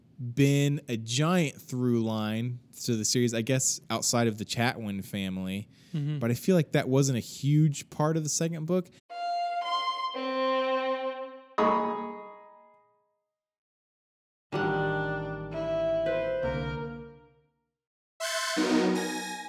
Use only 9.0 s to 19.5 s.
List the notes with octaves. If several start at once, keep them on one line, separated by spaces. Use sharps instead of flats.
F5
C6
C4
G#4 D#5 A#5 B5 C#6 D#6
A1 D#3 G3 D4 F#5
E4
B4 C5
C2 D3 A#3 A#4
E5 C6 F#6 G6 A6 C#7
F#3 B3 D#4 A#4
G#5 A#6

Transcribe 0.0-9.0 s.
been a giant through line to the series, I guess, outside of the Chatwin family. Mm-hmm. But I feel like that wasn't a huge part of the second book.